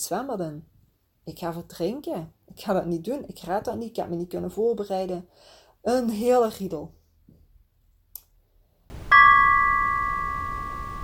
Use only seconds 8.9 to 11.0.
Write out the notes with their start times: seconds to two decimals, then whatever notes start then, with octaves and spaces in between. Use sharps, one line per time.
9.12 C#6 D6 G#6 B6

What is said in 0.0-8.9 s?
zwembad in. Ik ga verdrinken. Ik ga dat niet doen. Ik raad dat niet. Ik heb me niet kunnen voorbereiden. Een hele riedel.